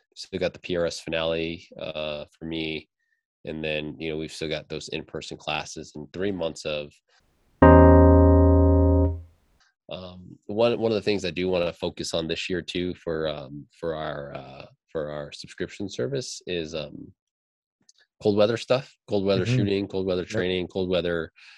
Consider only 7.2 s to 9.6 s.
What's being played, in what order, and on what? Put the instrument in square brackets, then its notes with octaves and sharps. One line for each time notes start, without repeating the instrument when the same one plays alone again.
[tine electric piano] E2 C#4 G4 C5 D#5 A#5